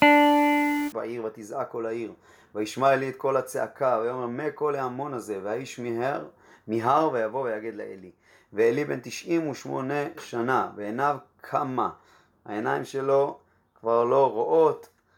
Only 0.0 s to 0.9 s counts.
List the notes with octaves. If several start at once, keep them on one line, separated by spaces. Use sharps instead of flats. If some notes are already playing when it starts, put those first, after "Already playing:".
D4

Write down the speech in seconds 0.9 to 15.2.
בעיר, ותזעק כל העיר, וישמע אלי את כל הצעקה, ויאמר מה כל ההמון הזה, והאיש מיהר, מיהר ויבוא ויגד לאלי. ואלי בן תשעים ושמונה שנה, ועיניו קמה, העיניים שלו כבר לא רואות,